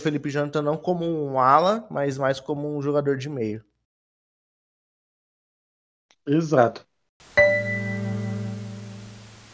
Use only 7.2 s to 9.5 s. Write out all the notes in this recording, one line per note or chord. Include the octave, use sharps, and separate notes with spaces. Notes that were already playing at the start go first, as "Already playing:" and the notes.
A2 G3 D5 B6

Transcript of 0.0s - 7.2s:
Felipe Jonathan não como um ala, mas mais como um jogador de meio. Exato.